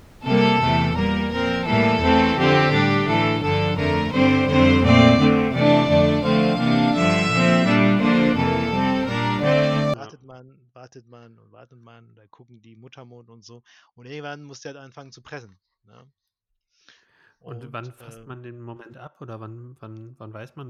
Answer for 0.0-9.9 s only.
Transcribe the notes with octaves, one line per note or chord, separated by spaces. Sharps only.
C3 G3 A#3 A4
E2 C3 E3 A3
A#2 G3 A#3 A#4
A#2 F3 C4 A#4
A2 E3 G3 A#3 A4
E2 E3 A3 C4
F2 D3 F3 C4 G4
A2 G3 D4
A2 E3 A3 A4
G2 D3 F3 A4
F2 D3 A3 A#4
G2 D3 G3 C4 C5
F2 D3 G3 C4 C5
A#2 A3 C4 D5
D3 A3 C4
C3 E3 A3 D4 D5
F2 D3 A3 D4
D3 F3 A3 C4 F5
C3 E3 A#3 D4
G2 D3 F3 E5
A#2 F3 C4
A#2 G3 D4
D3 F3 A#3 D4 C5
F2 C3 E3 A#3 A4
C3 G3 C4
A#2 G3 D4 A#4
D3 A3 C4 D5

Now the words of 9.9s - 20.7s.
wartet man, wartet man und wartet man, und dann gucken die Muttermond und so. Und irgendwann musst du halt anfangen zu pressen. Ne? Und wann Und fasst äh, man den Moment ab oder wann, wann, wann weiß man,